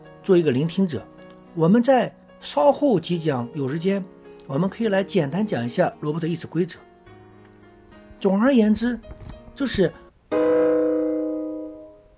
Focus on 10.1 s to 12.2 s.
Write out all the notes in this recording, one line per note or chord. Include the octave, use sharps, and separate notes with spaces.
D#4 G#4 B4 C5